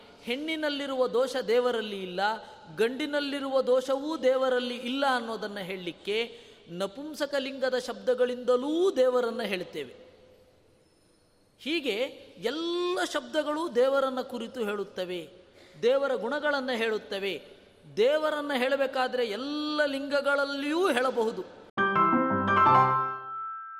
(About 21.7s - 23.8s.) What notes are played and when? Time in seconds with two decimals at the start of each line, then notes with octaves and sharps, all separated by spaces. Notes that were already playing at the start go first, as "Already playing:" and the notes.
21.77 G3 D6 G6
21.95 E3 C6 E6
22.12 C4
22.30 G2
22.48 G3 D6 G6
22.56 C6 E6
22.65 C3 A5 D6
22.74 G5 C6